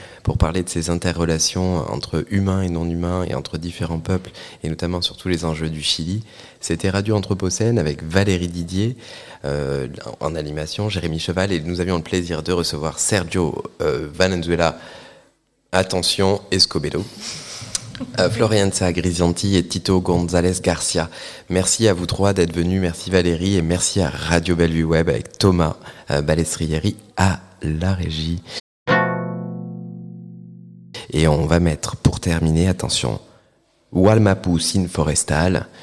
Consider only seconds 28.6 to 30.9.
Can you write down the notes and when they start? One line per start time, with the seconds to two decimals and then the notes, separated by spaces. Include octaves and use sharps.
28.87 B2 F3 A3 F#4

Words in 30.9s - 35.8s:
Et on va mettre, pour terminer, attention, Walmapu Sin Forestal,